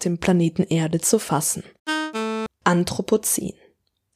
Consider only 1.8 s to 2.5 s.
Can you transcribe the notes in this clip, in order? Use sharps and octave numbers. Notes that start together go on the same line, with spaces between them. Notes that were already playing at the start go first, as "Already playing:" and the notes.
D#4
A3